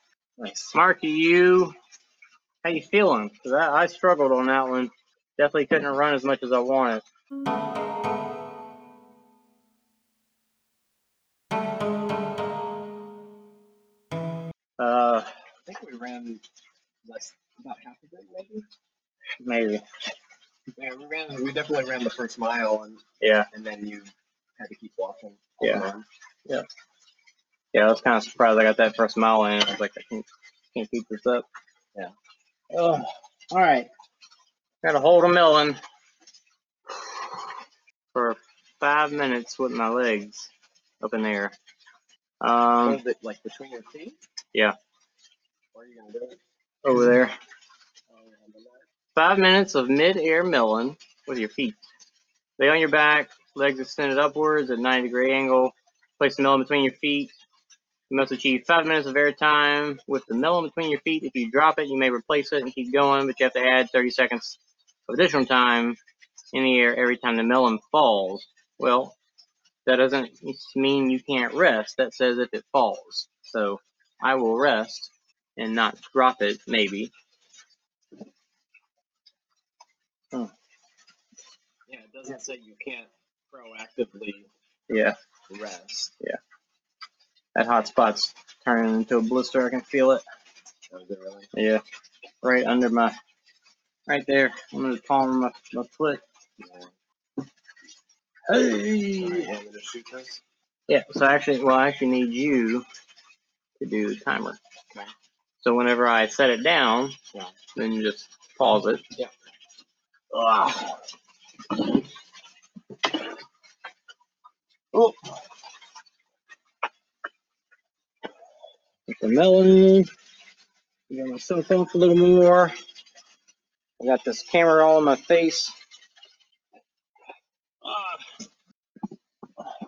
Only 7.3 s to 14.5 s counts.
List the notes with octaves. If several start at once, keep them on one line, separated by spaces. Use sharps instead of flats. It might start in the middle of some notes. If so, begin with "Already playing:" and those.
Already playing: C#4
A3 B3
G#3 A#3
A3 B3
G3 A3
G#3
G3 A3
G#3 A#3
E3